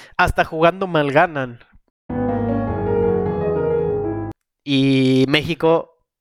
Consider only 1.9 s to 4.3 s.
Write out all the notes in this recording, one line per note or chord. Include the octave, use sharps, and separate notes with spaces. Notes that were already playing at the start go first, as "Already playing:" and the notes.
G#1 B3
A#3
G#1
C#4
F#1 G#4
A#4
F#2
G#4
F#4
E2 G#4
D#5
C#3 A#4
G#4
G#1
E4